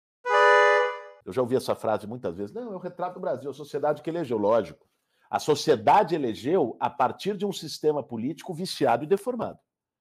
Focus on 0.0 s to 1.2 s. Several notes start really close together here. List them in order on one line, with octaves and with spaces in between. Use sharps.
B4 G#4 D5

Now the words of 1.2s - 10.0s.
Eu já ouvi essa frase muitas vezes. Não, é o retrato do Brasil, a sociedade que elegeu, lógico. A sociedade elegeu a partir de um sistema político viciado e deformado.